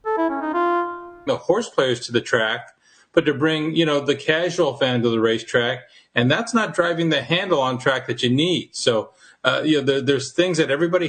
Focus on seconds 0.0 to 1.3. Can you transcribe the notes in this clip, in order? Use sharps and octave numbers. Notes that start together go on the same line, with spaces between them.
A4
E4
C#4
D#4
F4